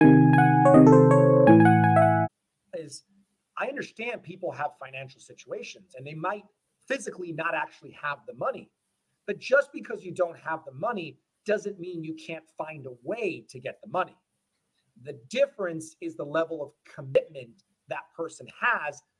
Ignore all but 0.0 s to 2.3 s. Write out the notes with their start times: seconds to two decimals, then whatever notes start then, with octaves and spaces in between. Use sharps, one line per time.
0.01 C3 D#3 G#5
0.33 G#5
0.38 F#5
0.65 C#5
0.74 C3 D#3 D#5
0.87 A4
0.92 C5
1.11 C#5
1.47 A2 E3 G#5
1.60 G#5
1.65 F#5
1.84 G#5
1.96 E5
2.02 F#5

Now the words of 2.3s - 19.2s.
is I understand people have financial situations and they might physically not actually have the money. But just because you don't have the money doesn't mean you can't find a way to get the money. The difference is the level of commitment that person has